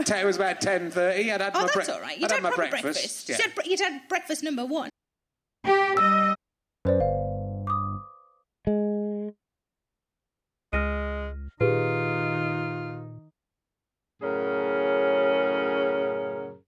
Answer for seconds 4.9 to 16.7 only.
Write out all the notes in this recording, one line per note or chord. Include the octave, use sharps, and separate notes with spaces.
G4
G3 D#5 E6
F#2 B4 C5 D5
G1 F5
D6 D#6
G#3
C#2 G#3 F6 A#6 D#7
A#2 D#3 D#4 F4 G4 G#4 B4
F#2 A2 C#3 C#4 G#4 A#4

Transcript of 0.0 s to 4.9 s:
Ten, it was about ten thirty. I'd had Oh, my all right. You I'd had had my breakfast. breakfast. Yeah. You, had, you'd had breakfast number one.